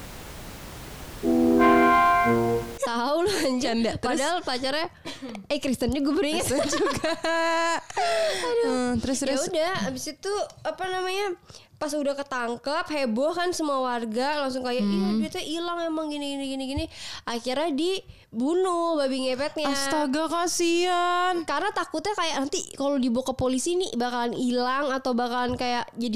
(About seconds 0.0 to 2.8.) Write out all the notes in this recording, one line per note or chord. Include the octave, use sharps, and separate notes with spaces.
B3 E4 G4
F5 G5 C6
A#2 A#3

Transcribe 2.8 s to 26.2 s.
Tahu lu anjir Canda, terus? Padahal pacarnya Eh Kristen juga beringat juga. Hmm, terus Ya terus. udah abis itu Apa namanya Pas udah ketangkep Heboh kan semua warga Langsung kayak Iya Hmm. duitnya hilang emang gini gini gini gini Akhirnya dibunuh babi ngepetnya Astaga kasihan. karena takutnya kayak nanti kalau dibawa ke polisi nih bakalan hilang atau bakalan kayak jadi